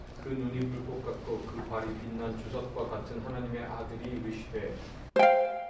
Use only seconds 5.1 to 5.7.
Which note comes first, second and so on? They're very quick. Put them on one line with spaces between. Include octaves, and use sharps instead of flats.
C5 G5 F5